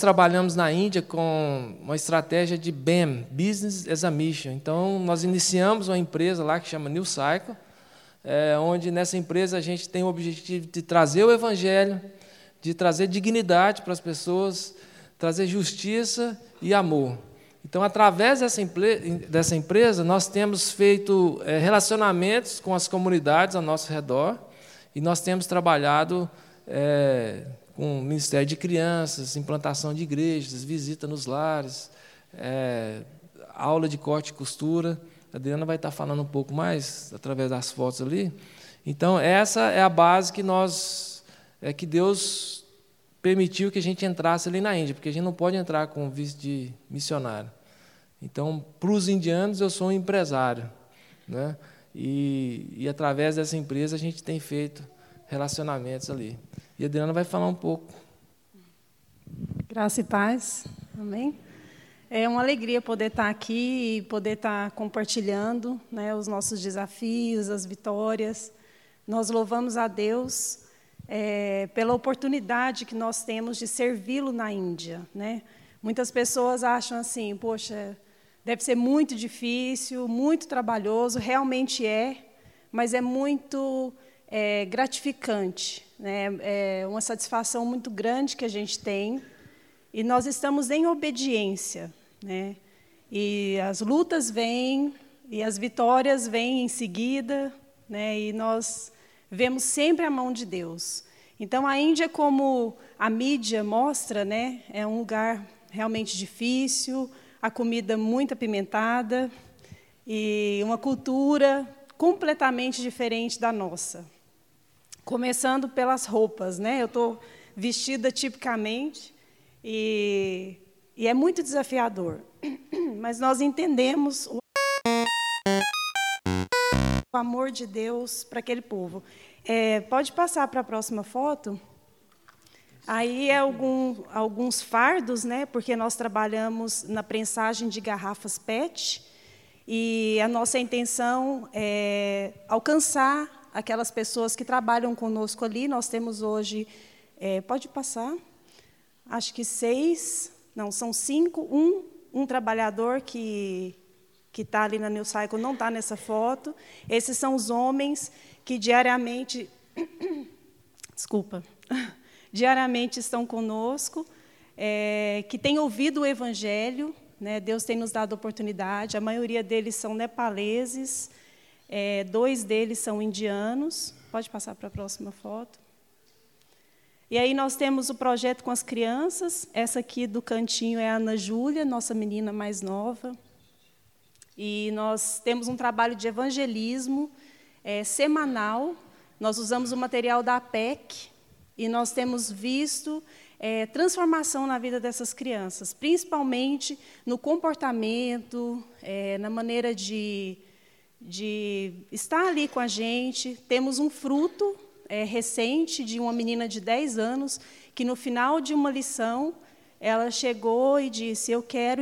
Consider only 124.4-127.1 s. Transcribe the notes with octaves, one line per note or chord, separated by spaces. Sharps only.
C#5
A#3
A#5
G3
G#5
D#6
G5
F#2
B4
C2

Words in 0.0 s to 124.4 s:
trabalhamos na Índia com uma estratégia de BEM, Business as a Mission. Então, nós iniciamos uma empresa lá que chama New Cycle, é, onde nessa empresa a gente tem o objetivo de trazer o Evangelho, de trazer dignidade para as pessoas, trazer justiça e amor. Então, através dessa, dessa empresa, nós temos feito é, relacionamentos com as comunidades ao nosso redor e nós temos trabalhado. É, com o Ministério de Crianças, implantação de igrejas, visita nos lares, é, aula de corte e costura. A Adriana vai estar falando um pouco mais através das fotos ali. Então, essa é a base que nós, é que Deus permitiu que a gente entrasse ali na Índia, porque a gente não pode entrar com visto de missionário. Então, para os indianos, eu sou um empresário. Né? E, e através dessa empresa a gente tem feito relacionamentos ali. E a Adriana vai falar um pouco. Graça e paz. Amém. É uma alegria poder estar aqui e poder estar compartilhando né, os nossos desafios, as vitórias. Nós louvamos a Deus é, pela oportunidade que nós temos de servi-lo na Índia. Né? Muitas pessoas acham assim, poxa, deve ser muito difícil, muito trabalhoso, realmente é, mas é muito é, gratificante, né? é uma satisfação muito grande que a gente tem, e nós estamos em obediência. Né? E as lutas vêm, e as vitórias vêm em seguida, né? e nós vemos sempre a mão de Deus. Então, a Índia, como a mídia mostra, né, é um lugar realmente difícil, a comida muito apimentada e uma cultura completamente diferente da nossa. Começando pelas roupas, né? Eu estou vestida tipicamente e, e é muito desafiador. Mas nós entendemos o